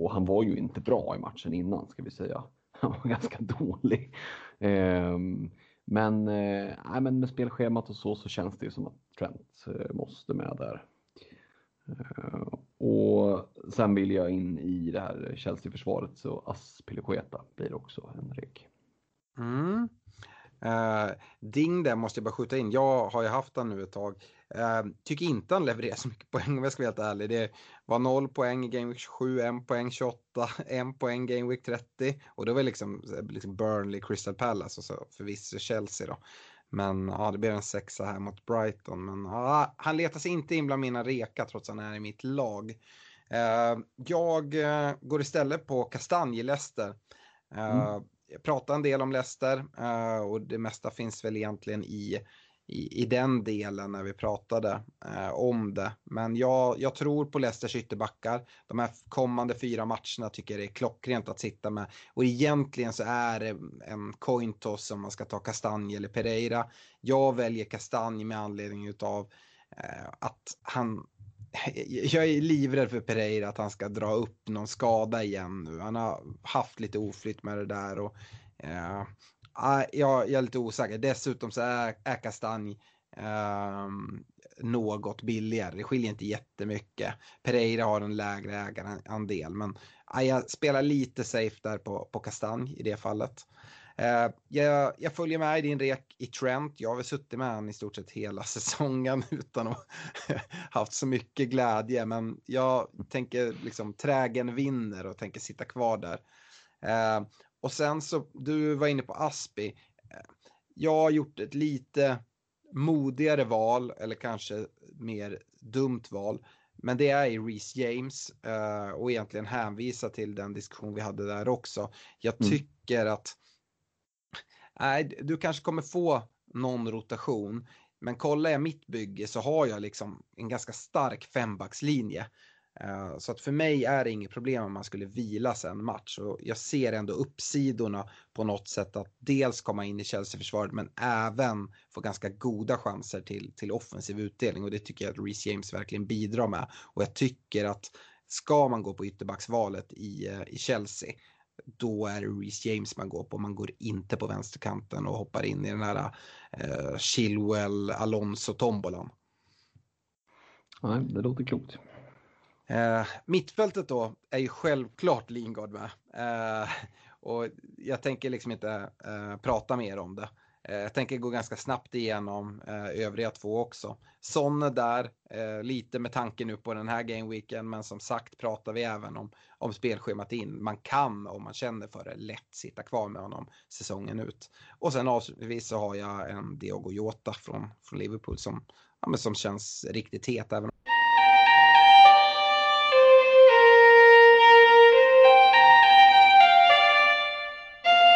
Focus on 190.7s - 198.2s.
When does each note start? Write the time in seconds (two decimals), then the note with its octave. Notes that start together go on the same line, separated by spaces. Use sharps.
190.88 A#5
191.17 G5
191.46 A#5
191.75 G5
192.04 D5
192.92 C5
193.21 C5
193.49 A#4
194.37 A#4
194.66 A#4
194.95 C5
195.24 G5
195.53 A#5
195.82 G5
196.11 G5
196.40 F5
196.70 D5
197.85 F5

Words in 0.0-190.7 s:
och, han var ju inte bra i matchen innan ska vi säga. Han var ganska dålig. Eh, men, eh, men med spelschemat och så så känns det ju som att Trent eh, måste med där. Eh, och sen vill jag in i det här Chelsea-försvaret så Aspilicueta blir också en rek. Mm. Uh, Ding där måste jag bara skjuta in. Jag har ju haft han nu ett tag. Uh, tycker inte han levererar så mycket poäng om jag ska vara helt ärlig. Det var 0 poäng i Game Week 27, 1 poäng 28, 1 poäng Game Week 30. Och då var det liksom, liksom Burnley, Crystal Palace och så förvisso Chelsea då. Men ja, det blev en sexa här mot Brighton. Men ja, han letar sig inte in bland mina reka trots att han är i mitt lag. Uh, jag går istället på Kastanje-Leicester. Mm Eh, jag pratade en del om Leicester eh, och det mesta finns väl egentligen i, i, i den delen när vi pratade eh, om det. Men jag, jag tror på Leicesters ytterbackar. De här kommande fyra matcherna tycker jag det är klockrent att sitta med. Och egentligen så är det en coin toss om man ska ta Kastanje eller Pereira. Jag väljer Kastanje med anledning av att han jag är livrädd för Pereira att han ska dra upp någon skada igen nu. Han har haft lite oflytt med det där och uh, jag, är lite osäker. Dessutom så är, är Kastanj uh, ehm, något billigare. Det skiljer inte jättemycket. Pereira har en lägre ägarandel men uh, jag spelar lite safe där på, på Kastanj i det fallet. Uh, jag, jag, följer med i din rek i Trent. Jag har väl suttit med honom i stort sett hela säsongen utan att haft så mycket glädje. Men jag tänker liksom trägen vinner och tänker sitta kvar där. Uh, och sen så, du var inne på Aspi. Uh, jag har gjort ett lite modigare val eller kanske mer dumt val. Men det är i Reece James och egentligen hänvisa till den diskussion vi hade där också. Jag mm. tycker mm. att nej, du kanske kommer få någon rotation. Men kollar jag mitt bygge så har jag liksom en ganska stark fembackslinje. Eh, så att för mig är det inget problem om man skulle vila en match. Och jag ser ändå uppsidorna på något sätt att dels komma in i Chelsea-försvaret men även få ganska goda chanser till, till offensiv utdelning. Och det tycker jag att Reece James verkligen bidrar med. Och jag tycker att ska man gå på ytterbacksvalet i, eh, i Chelsea då är det Reece James man går på. Man går inte på vänsterkanten och hoppar in i den här eh, Chilwell, Alonso tombolan. Nej, det låter klokt. Eh, mittfältet då är ju självklart Lingard med. Eh, och jag tänker liksom inte eh, prata mer om det. Eh, jag tänker gå ganska snabbt igenom eh, övriga två också. Sonne där, eh, lite med tanke nu på den här gameweeken, men som sagt pratar vi även om, om spelschemat in. Man kan, om man känner för det, lätt sitta kvar med honom säsongen ut. Och sen avslutningsvis så har jag en Diogo Jota från, från Liverpool som, ja, men som känns riktigt het, även